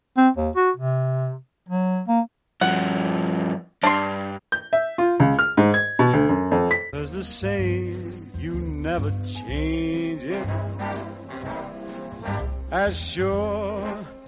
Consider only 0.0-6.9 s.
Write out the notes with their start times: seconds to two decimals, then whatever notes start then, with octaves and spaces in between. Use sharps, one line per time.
0.17 C4
0.37 D#2
0.56 F#4
0.76 C3
1.69 F#3
2.08 A#3
2.61 G2 F3 F#5
3.83 G2 D4 C6
4.52 G6
4.73 E5
4.98 F4
5.20 C#2
5.39 F6
5.57 G#2
5.74 G#6
5.99 B2
6.13 D2
6.29 F#2
6.51 F2
6.71 B6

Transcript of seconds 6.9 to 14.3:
is the same, you never change it. As sure